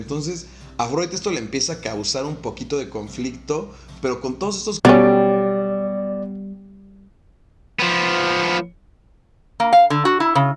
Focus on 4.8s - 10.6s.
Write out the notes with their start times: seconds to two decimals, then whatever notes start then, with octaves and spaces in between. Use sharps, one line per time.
4.85 B2 F#3 G3 C#4 D5
7.79 F3 B3
9.60 A#3
9.73 F5
9.90 D3
10.05 F#4
10.20 E4
10.35 C#3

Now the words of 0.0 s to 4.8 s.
Entonces, a Freud esto le empieza a causar un poquito de conflicto, pero con todos estos